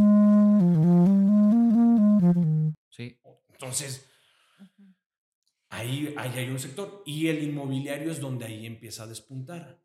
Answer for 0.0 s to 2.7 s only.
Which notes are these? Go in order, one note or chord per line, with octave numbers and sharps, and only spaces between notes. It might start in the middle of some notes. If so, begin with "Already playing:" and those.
Already playing: G#3
F3
D#3
F3
G3
G#3
A#3
G#3
A#3
G#3
F3
F3
D#3